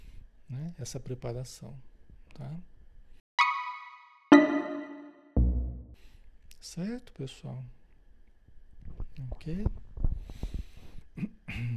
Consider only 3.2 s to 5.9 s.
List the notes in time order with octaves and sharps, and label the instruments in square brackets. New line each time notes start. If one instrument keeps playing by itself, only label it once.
[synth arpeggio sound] B5 C#6 D#6 C#7
D4 F4 D#5 B6
B1